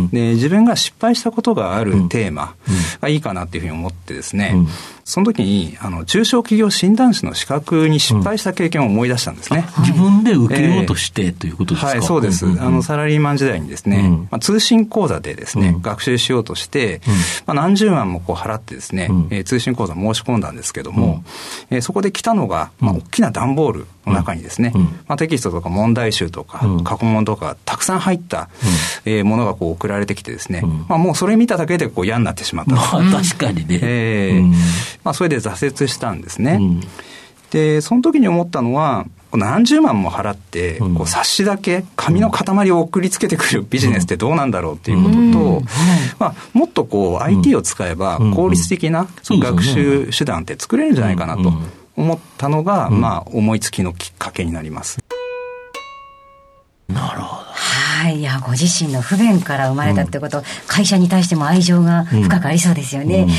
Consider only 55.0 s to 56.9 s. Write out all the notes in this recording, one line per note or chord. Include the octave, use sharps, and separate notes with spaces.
B4
C#5